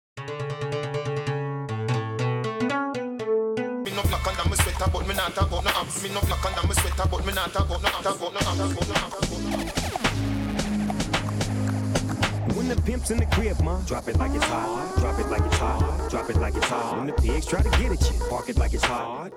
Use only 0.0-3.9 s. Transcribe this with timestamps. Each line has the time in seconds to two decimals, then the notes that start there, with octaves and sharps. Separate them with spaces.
0.17 C#3
0.28 D3
0.40 C#3
0.50 D3
0.61 C#3
0.72 D3
0.83 C#3
0.94 D3
1.05 C#3
1.16 D3
1.27 C#3
1.69 A2
1.88 B2
1.94 A2
2.19 B2
2.44 A3
2.60 B3
2.70 C#4
2.94 B3
3.19 A3
3.57 B3